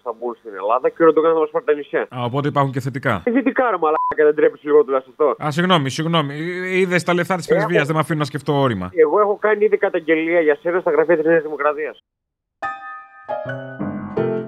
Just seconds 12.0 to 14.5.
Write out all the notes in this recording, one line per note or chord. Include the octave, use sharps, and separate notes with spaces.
G5 D#6 A6
D5 D#5 F5 G#5
C3 C#5 F#6
G1 G#2
C3 F3 A3 G4 A#4